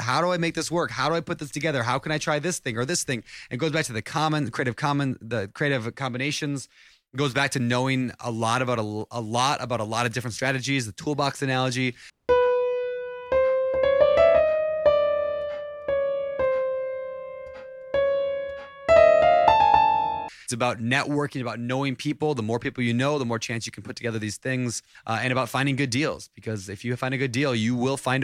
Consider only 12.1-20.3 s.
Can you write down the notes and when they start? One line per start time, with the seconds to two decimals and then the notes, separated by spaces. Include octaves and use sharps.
12.29 B4
13.32 C5
13.74 C5
13.83 C#5
14.01 D5
14.17 E5
14.35 D#5
14.86 D5
15.88 C#5
16.39 C5
17.94 C#5
18.89 E5
18.96 D#5
19.22 F5
19.48 A5
19.60 G#5
19.74 A5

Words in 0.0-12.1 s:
How do I make this work? How do I put this together? How can I try this thing or this thing? It goes back to the common, creative common, the creative combinations goes back to knowing a lot about a, a, lot about a lot of different strategies the toolbox analogy.